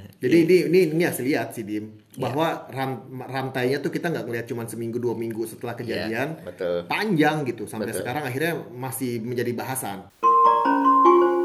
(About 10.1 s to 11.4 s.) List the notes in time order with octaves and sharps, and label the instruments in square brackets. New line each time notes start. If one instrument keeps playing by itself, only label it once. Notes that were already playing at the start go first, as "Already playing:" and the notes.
[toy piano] A#4 C6
D5 A#5 C#6
C#4 C5 A#5 B5
C6
F4 G4 G#5 C#6
C5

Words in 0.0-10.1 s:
Jadi ini ini ini harus lihat sih Dim bahwa ram- rantainya tuh kita nggak ngelihat cuma seminggu dua minggu setelah kejadian Iya, betul. panjang gitu sampai Betul. sekarang akhirnya masih menjadi bahasan.